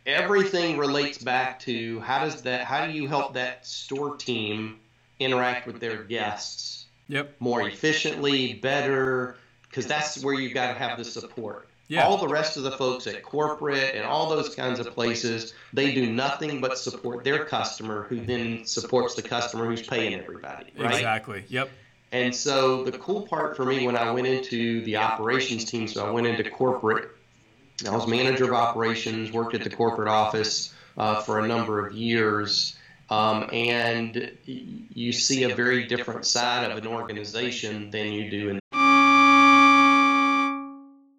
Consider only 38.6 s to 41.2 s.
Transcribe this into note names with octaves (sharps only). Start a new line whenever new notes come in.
C#4 D6